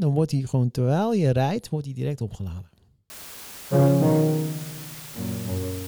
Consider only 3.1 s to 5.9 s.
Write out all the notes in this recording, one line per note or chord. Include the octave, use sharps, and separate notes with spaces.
C#3 F3
B2 D#3
F#2 A#2
F#2